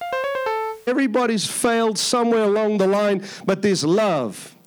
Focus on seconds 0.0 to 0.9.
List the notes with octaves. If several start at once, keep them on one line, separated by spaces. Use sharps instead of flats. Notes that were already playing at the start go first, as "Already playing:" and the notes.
F5
C5
C#5
C5
A4